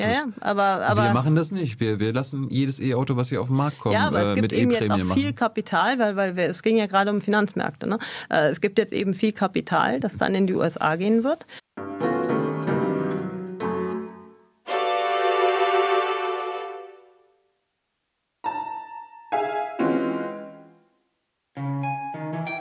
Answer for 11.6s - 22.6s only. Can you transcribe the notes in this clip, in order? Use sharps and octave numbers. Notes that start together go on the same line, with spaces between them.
G2
E3 A3 B3 C#4 F4 F#4
D#3 G3 A3 C#4 D#4
G2 C3 D#3 E3 F#3 G3
F#3
F#2 F#3 A3
F#4 G4 A4 B4 D5 F5
A5 A#5
G#4 E5 F5 G#5
E3 G#3 C4 C#4 F4 F#4
C#3
G#5
D#3
E3
G5